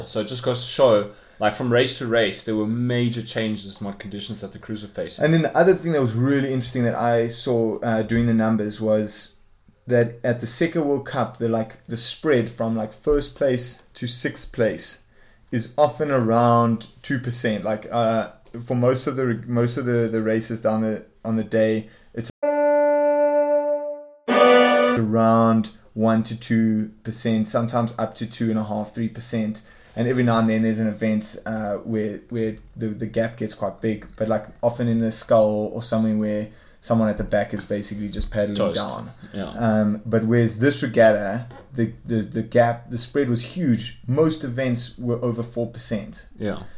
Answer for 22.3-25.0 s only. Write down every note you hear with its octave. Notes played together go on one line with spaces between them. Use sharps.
D4
F2 B3 D5